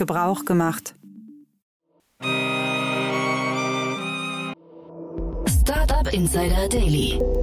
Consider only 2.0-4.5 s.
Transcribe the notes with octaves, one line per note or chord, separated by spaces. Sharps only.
C3 D#3 G3 D#6
C#6
D6
E3 G3 C4 D#6